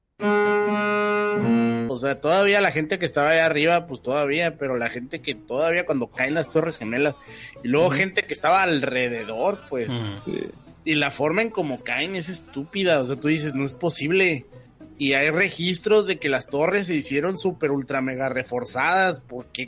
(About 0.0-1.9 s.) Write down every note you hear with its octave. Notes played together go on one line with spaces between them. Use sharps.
G#3
G#3
A#2